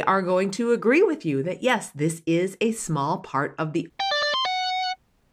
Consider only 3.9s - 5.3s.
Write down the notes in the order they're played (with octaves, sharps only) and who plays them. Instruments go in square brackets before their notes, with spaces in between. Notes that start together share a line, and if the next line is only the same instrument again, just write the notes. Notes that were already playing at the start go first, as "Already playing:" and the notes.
[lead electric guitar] G5
D5
D5
C6
F#5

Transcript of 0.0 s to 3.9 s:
are going to agree with you that yes, this is a small part of the